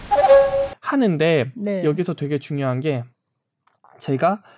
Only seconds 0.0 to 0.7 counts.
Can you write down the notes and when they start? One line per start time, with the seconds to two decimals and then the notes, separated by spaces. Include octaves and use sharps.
0.11 G#5
0.17 D5
0.22 G5
0.28 C#5